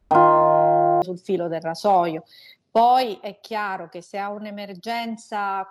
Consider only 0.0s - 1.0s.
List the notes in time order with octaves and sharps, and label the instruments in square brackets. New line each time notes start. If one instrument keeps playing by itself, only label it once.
[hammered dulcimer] D#3 F4